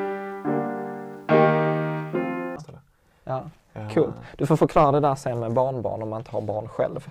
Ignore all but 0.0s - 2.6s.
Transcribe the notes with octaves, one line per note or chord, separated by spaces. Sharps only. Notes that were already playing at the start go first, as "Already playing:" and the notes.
Already playing: G3 D4 G4
D3 G3 A#3 D4
D#3 A#3 D#4 G4
F3 C4 F4